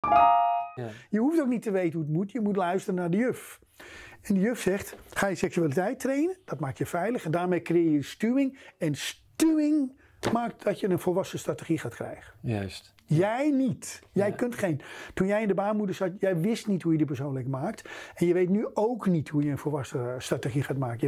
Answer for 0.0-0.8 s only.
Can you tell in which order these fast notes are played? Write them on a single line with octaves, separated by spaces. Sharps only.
D6 G#5 F5 D#6 A#5